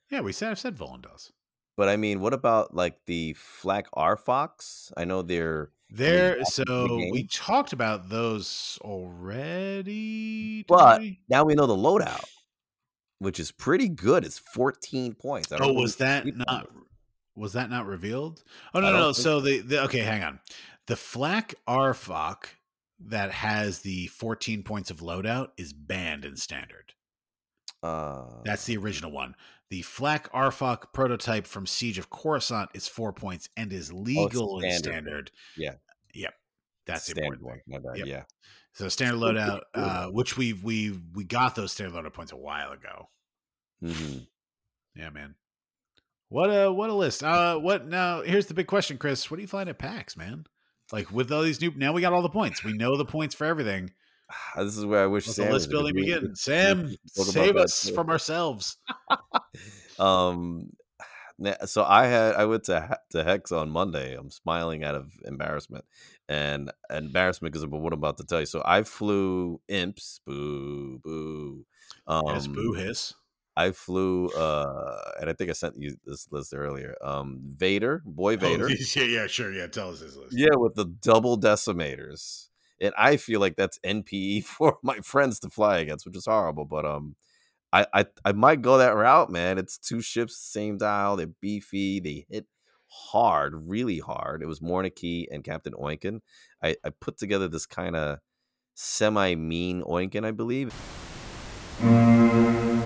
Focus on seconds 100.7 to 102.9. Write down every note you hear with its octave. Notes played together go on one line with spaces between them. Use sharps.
A#2